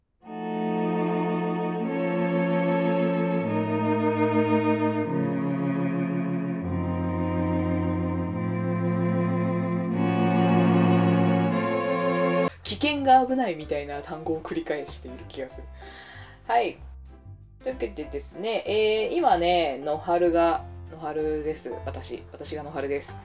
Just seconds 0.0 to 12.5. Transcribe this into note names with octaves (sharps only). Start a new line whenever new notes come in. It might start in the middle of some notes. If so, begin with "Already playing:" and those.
F3 A3 D#4 F#4 A4
F3 A#3 C#4 A4 C#5
A2 A3 D#4 A#4
C#3 F3 A3
F#2 F3 C4 D#4
A2 F3 C4
A2 F3 A#3 C#4 F#4
F3 C4 F4 A4 C#5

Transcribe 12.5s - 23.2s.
危険が危ないみたいな単語を繰り返している気がする。はい。というわけでですね、えー、今ね、野春が、野春です。私。私が野春です。